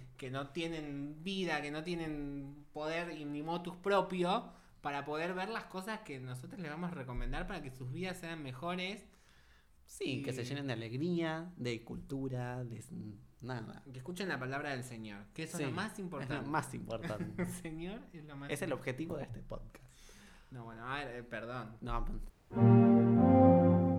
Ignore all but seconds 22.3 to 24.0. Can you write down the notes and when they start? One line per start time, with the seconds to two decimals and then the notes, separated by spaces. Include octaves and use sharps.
22.54 A#2 G3 A#3
23.15 G2 F3 C4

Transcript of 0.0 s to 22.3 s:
que no tienen vida, que no tienen poder y ni motus propio, para poder ver las cosas que nosotros les vamos a recomendar para que sus vidas sean mejores, Sí, que se Y- llenen de alegría, de cultura, de nada. que escuchen la palabra del Señor, que eso Sí, es lo más Es importante. lo más importante. El Señor es lo más es el objetivo de este podcast. No, bueno, a ver, eh, perdón. No,